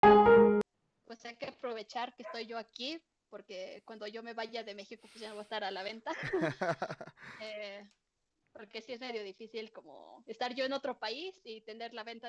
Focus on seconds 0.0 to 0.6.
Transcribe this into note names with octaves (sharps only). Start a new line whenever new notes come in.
G#3 G#4
A#4
G#3